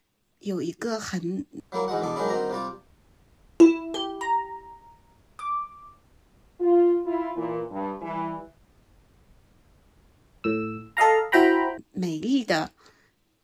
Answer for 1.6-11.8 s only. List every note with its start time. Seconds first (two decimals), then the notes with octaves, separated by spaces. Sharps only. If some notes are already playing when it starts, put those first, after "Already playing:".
1.72 F#3 G3 A#3 E4
1.88 G#2 E3 G#3 F#4 F#5
2.01 E2 B2 D3 A4 D6
2.16 D#3 F#3 G#3 C#4 D4 E4
2.29 G2 D#3 C4 F#4 A#5
2.50 C3 G3 F4 D5
3.60 E4
3.94 G4
4.21 A#5
5.39 D6
6.60 F4
7.05 E4 F4
7.36 A#2 E3
7.70 G2
8.00 E3 G3
10.44 A2 E6
10.97 A4 D#5 F5 A#5
11.32 E4 F#4 C5 G5 A#5 B5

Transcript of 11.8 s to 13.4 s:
美丽的